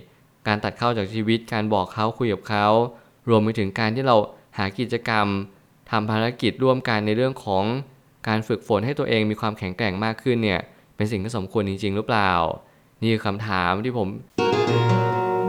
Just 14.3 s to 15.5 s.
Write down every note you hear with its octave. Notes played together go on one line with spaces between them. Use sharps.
F#4 A#4
A#3
F4 G#4
A#2 F#4 A#4
F#3
A#2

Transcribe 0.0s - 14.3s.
การตัดเข้าจากชีวิตการบอกเขาคุยกับเขารวมไปถึงการที่เราหากิจกรรมทำภารกิจร่วมกันในเรื่องของการฝึกฝนให้ตัวเองมีความแข็งแกร่งมากขึ้นเนี่ยเป็นสิ่งที่สมควรจริง ๆ หรือเปล่านี่คือคำถามที่ผม